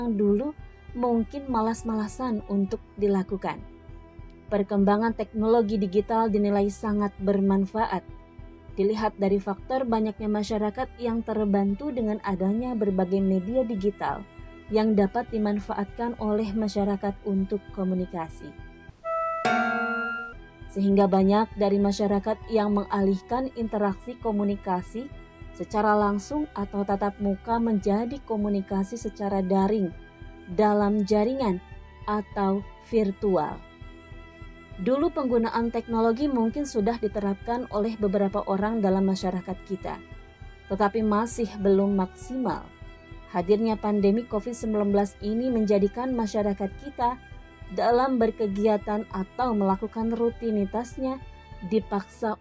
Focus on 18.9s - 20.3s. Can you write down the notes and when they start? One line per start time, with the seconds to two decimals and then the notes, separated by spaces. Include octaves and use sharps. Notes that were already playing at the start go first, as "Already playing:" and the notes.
19.05 E5
19.45 A3 A#3 F#5 F6